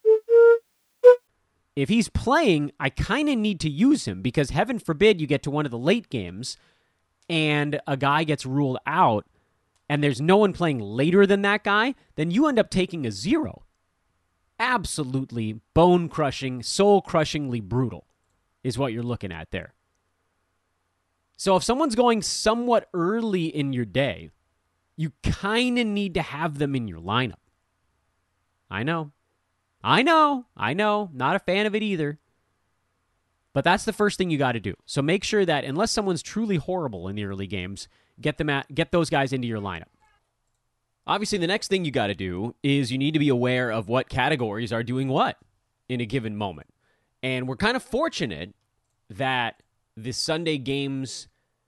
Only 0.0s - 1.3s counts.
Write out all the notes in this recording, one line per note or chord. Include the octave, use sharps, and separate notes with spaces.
A4
A#4
B4